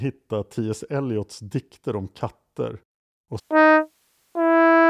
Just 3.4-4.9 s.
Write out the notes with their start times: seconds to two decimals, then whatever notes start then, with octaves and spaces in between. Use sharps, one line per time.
3.53 D#4
4.38 E4